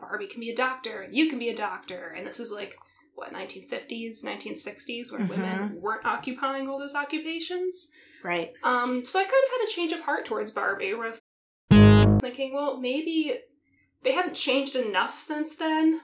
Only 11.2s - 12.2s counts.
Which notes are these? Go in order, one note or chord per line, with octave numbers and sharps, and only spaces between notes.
G#1 G#3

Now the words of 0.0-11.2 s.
Barbie can be a doctor and you can be a doctor. And this is like, what, 1950s, 1960s, when Mhm. women weren't occupying all those occupations. Right. Um, so I kind of had a change of heart towards Barbie where I was